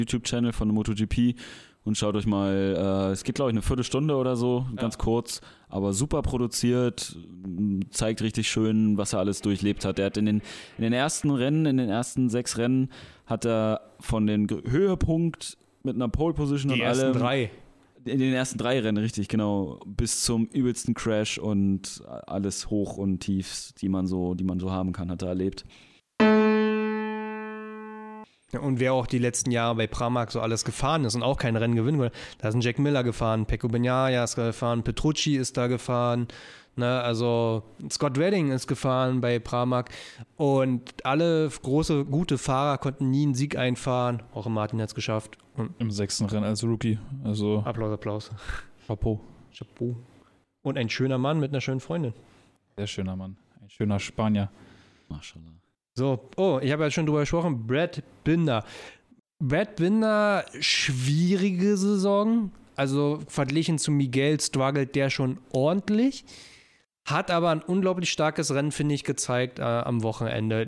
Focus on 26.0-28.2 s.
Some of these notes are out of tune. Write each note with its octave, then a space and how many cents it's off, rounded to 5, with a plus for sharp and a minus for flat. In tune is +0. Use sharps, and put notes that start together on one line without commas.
A3 -35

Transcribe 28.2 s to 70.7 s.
Und wer auch die letzten Jahre bei Pramac so alles gefahren ist und auch kein Rennen gewinnen will, da ist ein Jack Miller gefahren, Pecco Bagnaia ist gefahren, Petrucci ist da gefahren, ne, also Scott Redding ist gefahren bei Pramac und alle große, gute Fahrer konnten nie einen Sieg einfahren. Auch Martin hat es geschafft. Und Im sechsten Rennen als Rookie. Also Applaus, Applaus. Chapeau. Chapeau. Und ein schöner Mann mit einer schönen Freundin. Sehr schöner Mann. Ein schöner Spanier. Mashallah. So, oh, ich habe ja schon drüber gesprochen, Brad Binder. Brad Binder, schwierige Saison. Also verglichen zu Miguel struggelt der schon ordentlich. Hat aber ein unglaublich starkes Rennen, finde ich, gezeigt äh, am Wochenende.